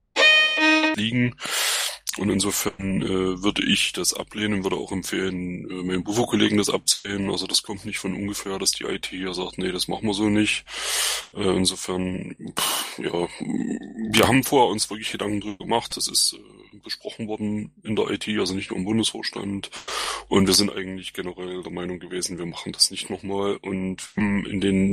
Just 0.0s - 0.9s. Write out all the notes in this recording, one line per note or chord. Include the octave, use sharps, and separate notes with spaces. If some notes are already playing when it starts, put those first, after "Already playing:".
D#5
D#4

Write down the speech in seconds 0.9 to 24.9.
liegen. Und insofern äh, würde ich das ablehnen, würde auch empfehlen, äh, mit dem Bufo-Kollegen das abzulehnen. Also das kommt nicht von ungefähr, dass die IT hier sagt, nee, das machen wir so nicht. Äh, insofern, pff, ja, wir haben vorher uns wirklich Gedanken drüber gemacht. Das ist äh, besprochen worden in der IT, also nicht nur im Bundesvorstand. Und wir sind eigentlich generell der Meinung gewesen, wir machen das nicht nochmal. Und ähm, in den